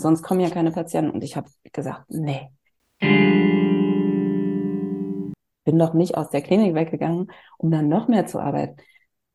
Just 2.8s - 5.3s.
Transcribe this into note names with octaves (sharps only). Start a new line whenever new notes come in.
F#2 D3 F3 G3 G#3